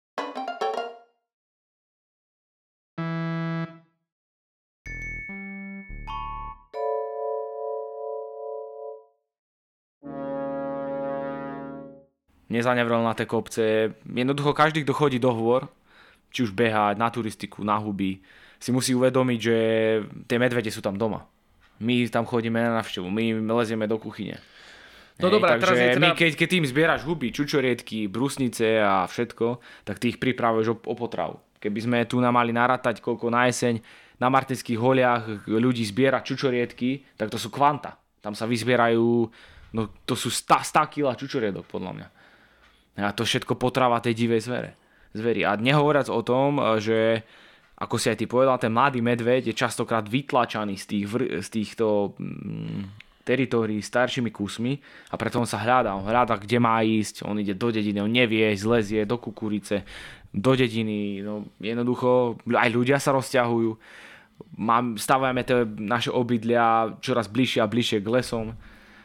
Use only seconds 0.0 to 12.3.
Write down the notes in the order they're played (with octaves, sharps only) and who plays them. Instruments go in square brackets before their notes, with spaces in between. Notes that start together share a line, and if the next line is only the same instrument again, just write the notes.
[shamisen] C#4 D4 B4
C4 G5
F5
A4 C#5 G5
A#4 F5
[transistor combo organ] E3
[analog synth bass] E1 [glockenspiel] A6 C#7
[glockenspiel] C#7
[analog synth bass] G3
D1
[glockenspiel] A5 B5 C#6
[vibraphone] A4 C#5 D5 F5 B5
[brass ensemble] D#2 C#3 C#4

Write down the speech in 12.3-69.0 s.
Nezanevrel na tie kopce, jednoducho každý, kto chodí do hôr, či už behá na turistiku, na huby, si musí uvedomiť, že tie medvede sú tam doma. My tam chodíme na navštevu, my lezieme do kuchyne. No dobré, takže teraz teda... my keď, keď tým zbieraš huby, čučoriedky, brusnice a všetko, tak ty ich pripravuješ o, o potravu. Keby sme tu nám mali narátať koľko na jeseň na martinských holiach ľudí zbiera čučoriedky, tak to sú kvanta. Tam sa vyzbierajú, no to sú 100, 100 kg čučoriedok podľa mňa. A to všetko potrava tej divej zvere. zveri. A nehovoriac o tom, že ako si aj ty povedal, ten mladý medveď je častokrát vytlačaný z, tých, z týchto mm, teritórií staršími kusmi a preto on sa hľadá. On hľadá, kde má ísť, on ide do dediny, on nevie, zlezie do kukurice, do dediny. No, jednoducho, aj ľudia sa rozťahujú. Mám, stavujeme tie naše obydlia čoraz bližšie a bližšie k lesom